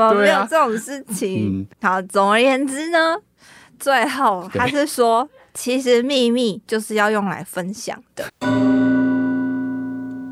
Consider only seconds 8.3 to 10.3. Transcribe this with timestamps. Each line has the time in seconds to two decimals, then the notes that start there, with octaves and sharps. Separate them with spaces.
8.42 A#1 F2 G3 C4 B5 F#6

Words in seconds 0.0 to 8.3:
啊、没有这种事情。嗯、好，总而言之呢，最后他是说，其实秘密就是要用来分享的。